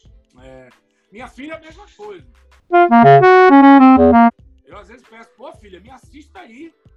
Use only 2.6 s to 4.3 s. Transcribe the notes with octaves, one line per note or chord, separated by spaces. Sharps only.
F4
A#3
C#3
F#4
C#4
C#4
C4
E2
A#3